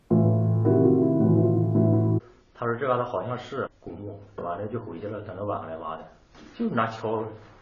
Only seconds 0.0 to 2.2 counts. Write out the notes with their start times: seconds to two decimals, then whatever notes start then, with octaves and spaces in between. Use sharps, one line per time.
0.10 A2 E3 F4
0.65 C3 D#3 E4 F#4
0.84 F4
1.02 E4
1.20 A2 F#4
1.24 E3 F4
1.36 E4
1.43 F4
1.75 A2 E3 E4 F#4
1.93 E4 F#4